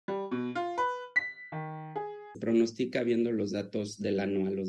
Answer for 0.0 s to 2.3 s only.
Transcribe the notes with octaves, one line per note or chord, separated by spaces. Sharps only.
G3
B2
F4
B4
B6
D#3
G#4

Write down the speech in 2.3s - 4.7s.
pronostica viendo los datos del NOAA, los